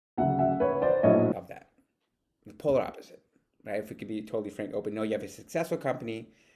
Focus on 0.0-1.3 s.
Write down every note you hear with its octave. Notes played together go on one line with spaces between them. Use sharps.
D2 C#3 F#3 E5 F#5
E5 F#5
B4 C#5
C5 D5
A#1 A2 F#3 A3 D4 C#5 D#5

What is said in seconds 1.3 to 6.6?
of that. The polar opposite, right? If we could be totally frank, open. No, you have a successful company.